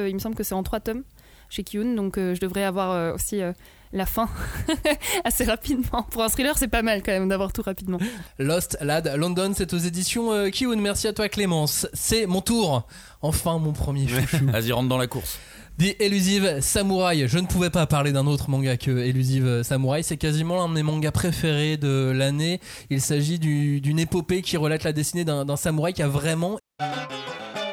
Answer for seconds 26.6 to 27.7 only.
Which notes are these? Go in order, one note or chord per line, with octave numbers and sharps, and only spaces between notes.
C#3
D3 B3 C4
C3 G#4
E2 B4
G#2
G3 D5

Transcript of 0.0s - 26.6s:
Euh, il me semble que c'est en trois tomes chez Kiyun donc euh, je devrais avoir euh, aussi euh, la fin assez rapidement. Pour un thriller c'est pas mal quand même d'avoir tout rapidement. Lost Lad London, c'est aux éditions euh, Kiun. Merci à toi, Clémence. C'est mon tour. Enfin, mon premier chouchou. Vas-y, rentre dans la course. The Elusive Samurai. Je ne pouvais pas parler d'un autre manga que Elusive Samurai. C'est quasiment l'un de mes mangas préférés de l'année. Il s'agit du- d'une épopée qui relate la destinée d'un d'un samouraï qui a vraiment